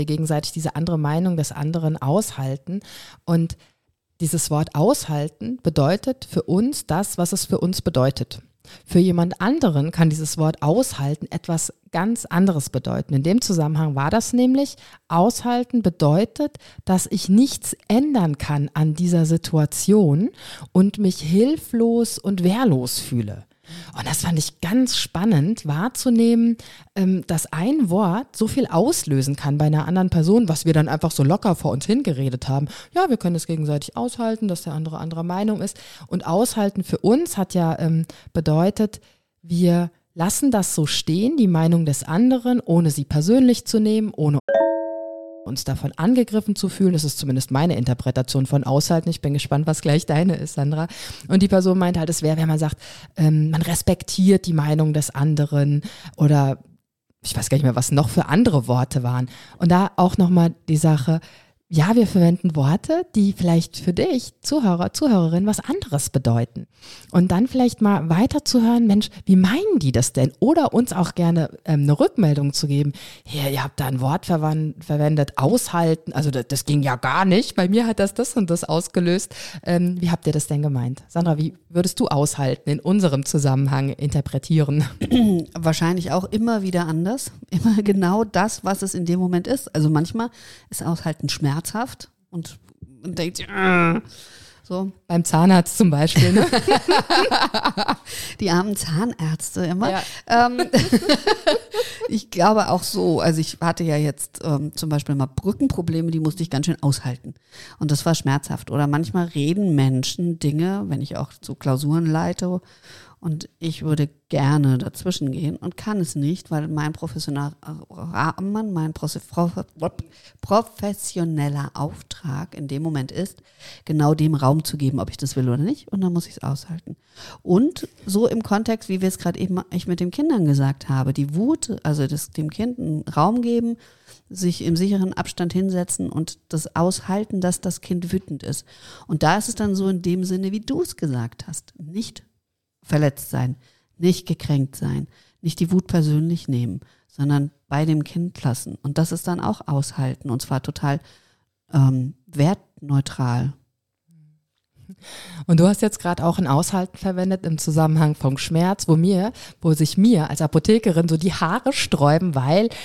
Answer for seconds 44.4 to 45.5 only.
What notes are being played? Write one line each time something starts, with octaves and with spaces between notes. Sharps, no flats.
C#5
E5
E4